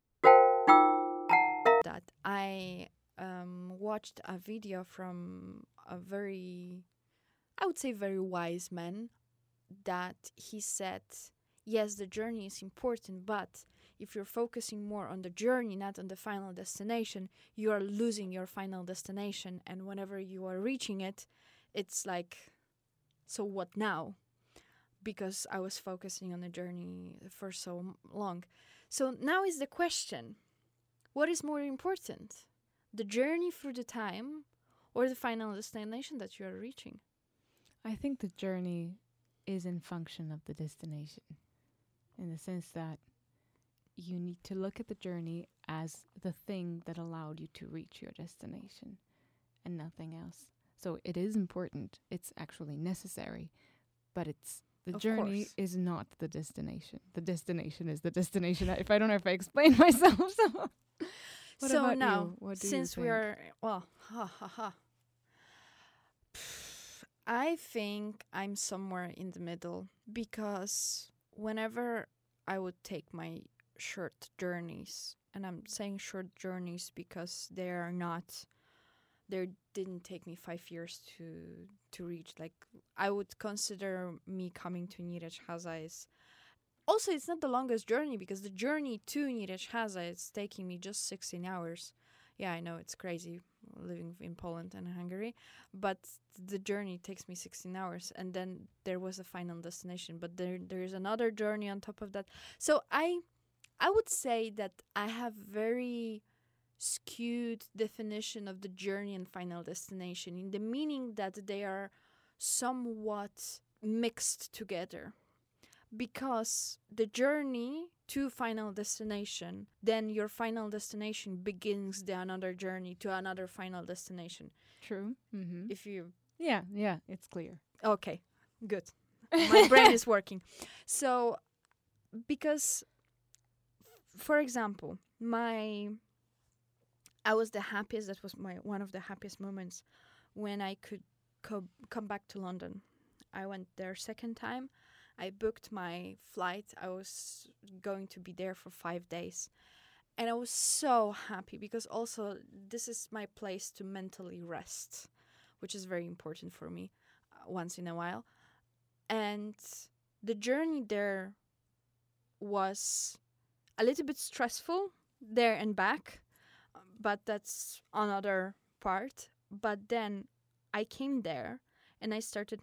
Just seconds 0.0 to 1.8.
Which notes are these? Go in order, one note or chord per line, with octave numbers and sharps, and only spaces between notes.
F#4 A#4 C5 F5 G5 A5
D#4 F4 G5 D6 E6
F#5 A5 A#5
A#4 E5 F5 A#5